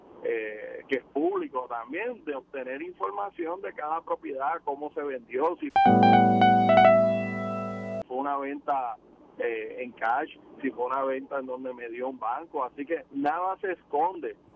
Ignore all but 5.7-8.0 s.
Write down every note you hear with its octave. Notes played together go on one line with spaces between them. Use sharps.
G5
A2 G3 B3 F#5
G5
F#5
F#5
E5
F#5
E5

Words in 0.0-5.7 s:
eh, que es público también, de obtener información de cada propiedad, cómo se vendió, si